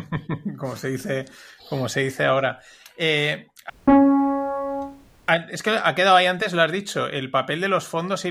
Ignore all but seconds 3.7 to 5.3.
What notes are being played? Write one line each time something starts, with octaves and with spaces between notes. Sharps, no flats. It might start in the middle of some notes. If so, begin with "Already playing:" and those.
C#4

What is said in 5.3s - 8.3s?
es que ha quedado ahí antes, lo has dicho, el papel de los fondos y,